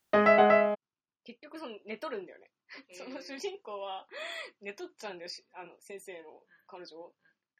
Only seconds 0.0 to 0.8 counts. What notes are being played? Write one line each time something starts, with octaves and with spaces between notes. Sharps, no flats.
G#3 D#5
E5
G#3 F#5
E5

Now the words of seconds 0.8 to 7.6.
結局その、寝取るんだよね。その主人公は、寝取っちゃうんだよ、しあの、先生の彼女を。